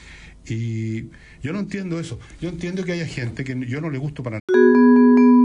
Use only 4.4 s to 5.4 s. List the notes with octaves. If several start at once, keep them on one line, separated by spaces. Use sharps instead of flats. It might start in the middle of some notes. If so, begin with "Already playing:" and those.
F#4
B3 G#4
B3
B3
B3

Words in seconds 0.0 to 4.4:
y yo no entiendo eso yo entiendo que haya gente que yo no le gusto para